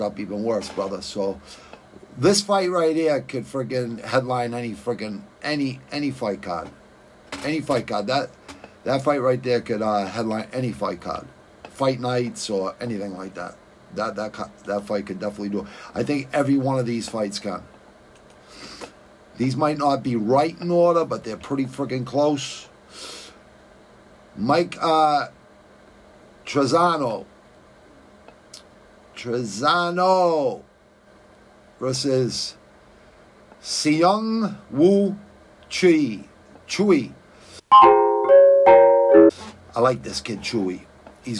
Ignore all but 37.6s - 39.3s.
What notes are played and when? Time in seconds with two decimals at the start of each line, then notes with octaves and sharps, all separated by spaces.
37.72 G#5 C6
37.82 F4 G#4 C5 G5 A#5
38.24 G4 C#5
38.66 F4 A#4 C#5 G5 A#5
39.09 E4 G#4 C#5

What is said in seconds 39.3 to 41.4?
I like this kid Chewy. He's